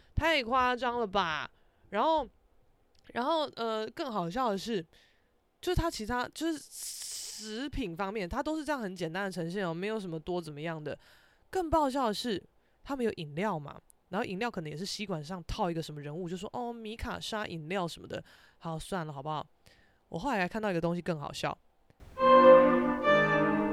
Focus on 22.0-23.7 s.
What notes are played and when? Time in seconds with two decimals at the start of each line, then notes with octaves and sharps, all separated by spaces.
22.19 F3 B3 D4 C5
23.04 D#3 G#3 D4 D5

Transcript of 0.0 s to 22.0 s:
太夸张了吧？然后，然后呃，更好笑的是。就是它其他就是食品方面，它都是这样很简单的呈现哦，没有什么多怎么样的。更爆笑的是，他们有饮料嘛，然后饮料可能也是吸管上套一个什么人物，就说哦米卡莎饮料什么的。好，算了，好不好？我后来还看到一个东西更好笑，